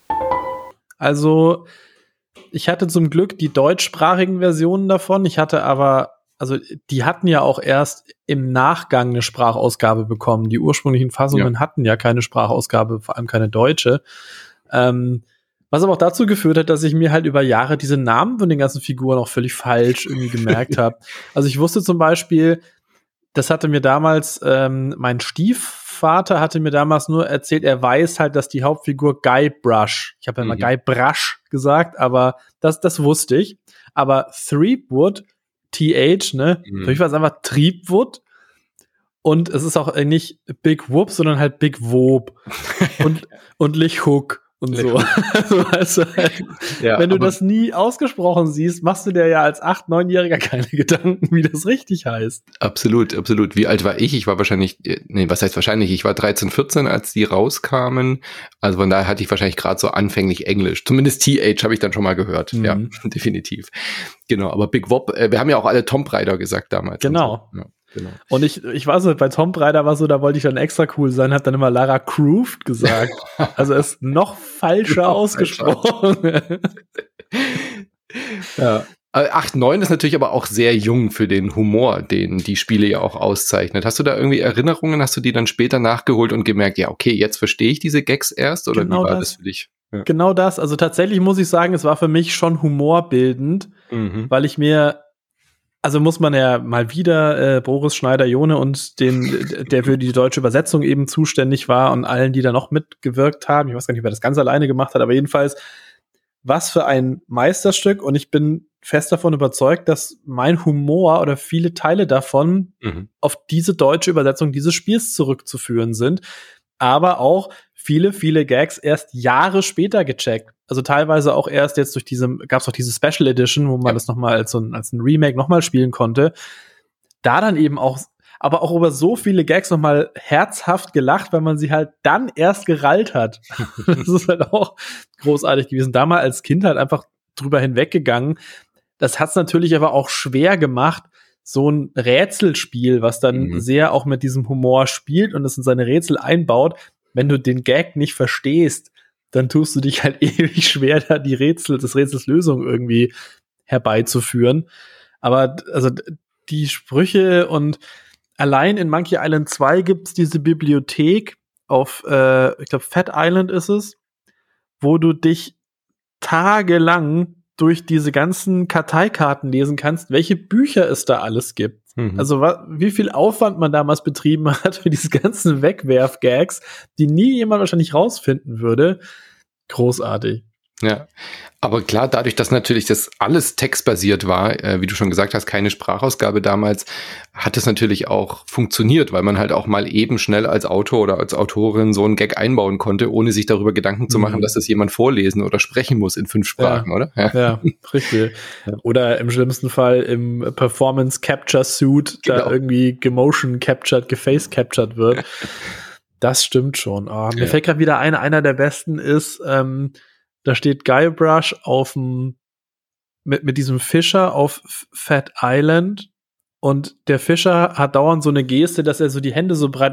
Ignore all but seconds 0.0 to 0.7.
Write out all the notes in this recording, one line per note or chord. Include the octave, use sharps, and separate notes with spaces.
A5
C5
B5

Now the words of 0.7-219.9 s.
Also, ich hatte zum Glück die deutschsprachigen Versionen davon. Ich hatte aber, also die hatten ja auch erst im Nachgang eine Sprachausgabe bekommen. Die ursprünglichen Fassungen ja. hatten ja keine Sprachausgabe, vor allem keine deutsche. Ähm, was aber auch dazu geführt hat, dass ich mir halt über Jahre diese Namen von den ganzen Figuren auch völlig falsch irgendwie gemerkt habe. Also ich wusste zum Beispiel, das hatte mir damals ähm, mein Stiefvater hatte mir damals nur erzählt, er weiß halt, dass die Hauptfigur Guy Brush, ich habe ja mhm. mal Guy Brush gesagt, aber das, das wusste ich. Aber Threepwood, TH, ne? Mhm. Für mich war es einfach Triebwood. Und es ist auch nicht Big Whoop, sondern halt Big Whoop. und, und Lich Hook und so. also, halt, ja, wenn du das nie ausgesprochen siehst, machst du dir ja als acht, neunjähriger keine Gedanken, wie das richtig heißt. Absolut, absolut. Wie alt war ich? Ich war wahrscheinlich, äh, nee, was heißt wahrscheinlich? Ich war 13, 14, als die rauskamen. Also von daher hatte ich wahrscheinlich gerade so anfänglich Englisch. Zumindest TH habe ich dann schon mal gehört. Mhm. Ja, definitiv. Genau, aber Big Wop, äh, wir haben ja auch alle Tomb Raider gesagt damals. Genau. So. Ja. Genau. Und ich, ich war so, bei Tomb Raider war so, da wollte ich dann extra cool sein, hab dann immer Lara Croft gesagt. also ist noch falscher ausgesprochen. Ja. 8, äh, 9 ist natürlich aber auch sehr jung für den Humor, den die Spiele ja auch auszeichnet. Hast du da irgendwie Erinnerungen? Hast du die dann später nachgeholt und gemerkt, ja, okay, jetzt verstehe ich diese Gags erst? Oder genau wie war das, das für dich? ja. genau das. Also tatsächlich muss ich sagen, es war für mich schon humorbildend, mhm. weil ich mir also muss man ja mal wieder äh, Boris Schneider-Jone und den, der für die deutsche Übersetzung eben zuständig war und allen, die da noch mitgewirkt haben. Ich weiß gar nicht, wer das ganz alleine gemacht hat, aber jedenfalls, was für ein Meisterstück. Und ich bin fest davon überzeugt, dass mein Humor oder viele Teile davon mhm. auf diese deutsche Übersetzung dieses Spiels zurückzuführen sind. Aber auch viele, viele Gags erst Jahre später gecheckt. Also teilweise auch erst jetzt durch diese, gab es auch diese Special Edition, wo man ja. das nochmal als so ein, als ein Remake nochmal spielen konnte. Da dann eben auch, aber auch über so viele Gags nochmal herzhaft gelacht, weil man sie halt dann erst gerallt hat. das ist halt auch großartig gewesen. Da mal als Kind halt einfach drüber hinweggegangen. Das hat's natürlich aber auch schwer gemacht, so ein Rätselspiel, was dann mhm. sehr auch mit diesem Humor spielt und es in seine Rätsel einbaut, wenn du den Gag nicht verstehst, dann tust du dich halt ewig schwer, da die Rätsel, das Rätsels Lösung irgendwie herbeizuführen. Aber also die Sprüche und allein in Monkey Island 2 gibt's diese Bibliothek auf, äh, ich glaube, Fat Island ist es, wo du dich tagelang durch diese ganzen Karteikarten lesen kannst, welche Bücher es da alles gibt. Mhm. Also wie viel Aufwand man damals betrieben hat für diese ganzen Wegwerf-Gags, die nie jemand wahrscheinlich rausfinden würde. Großartig. Ja, aber klar, dadurch, dass natürlich das alles textbasiert war, äh, wie du schon gesagt hast, keine Sprachausgabe damals, hat es natürlich auch funktioniert, weil man halt auch mal eben schnell als Autor oder als Autorin so einen Gag einbauen konnte, ohne sich darüber Gedanken zu machen, mhm. dass das jemand vorlesen oder sprechen muss in fünf Sprachen, ja. oder? Ja, ja richtig. Oder im schlimmsten Fall im Performance Capture Suit genau. da irgendwie gemotion captured, geface captured wird. Das stimmt schon. Oh, mir ja. fällt gerade wieder ein, einer der besten ist, ähm, da steht Guybrush auf dem, mit, mit diesem Fischer auf Fat Island und der Fischer hat dauernd so eine Geste, dass er so die Hände so breit